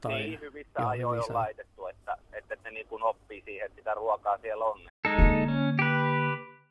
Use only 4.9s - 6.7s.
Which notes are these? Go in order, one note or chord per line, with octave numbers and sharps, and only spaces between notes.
G#3 D#4 A4
D3 A#3
C#4
G4 B4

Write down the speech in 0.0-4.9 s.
Tai niin, hyvissä ajoin on laitettu, että, että ne niin kuin oppii siihen, että sitä ruokaa siellä on.